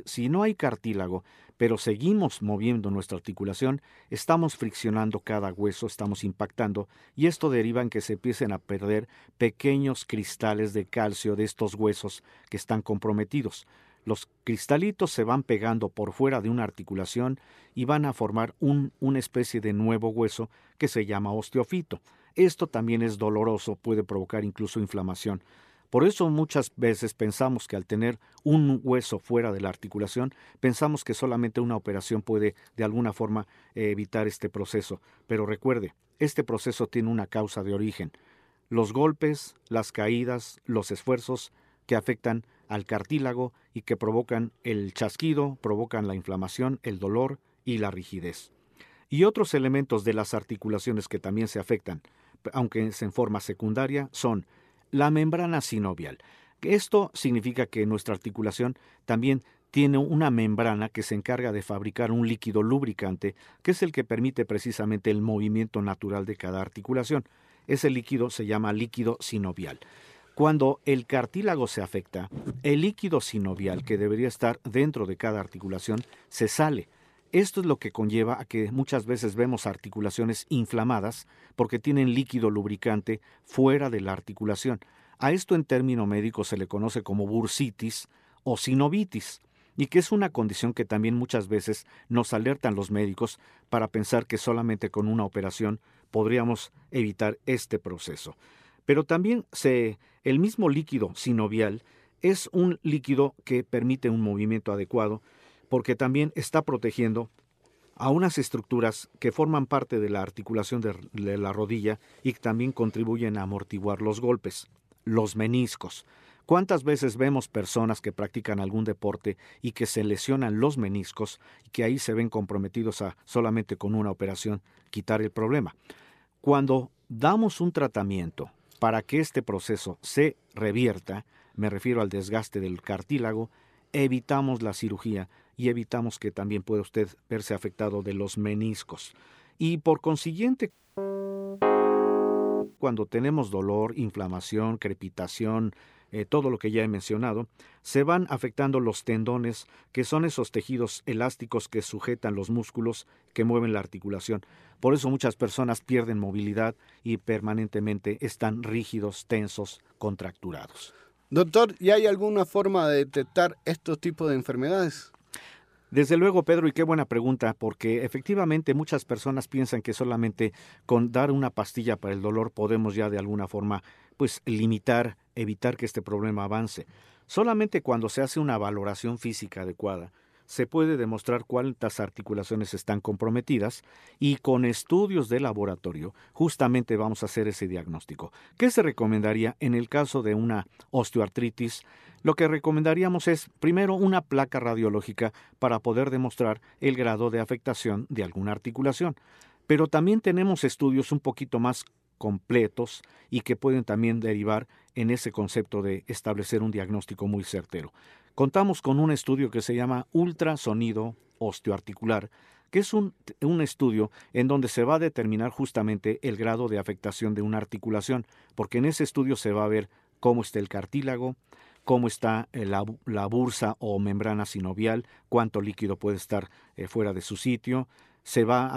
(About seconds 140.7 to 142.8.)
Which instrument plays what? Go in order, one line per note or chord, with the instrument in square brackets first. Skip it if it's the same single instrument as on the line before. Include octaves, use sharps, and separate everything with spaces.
[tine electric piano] G3
G#3 C4 D#4 F#4 G#4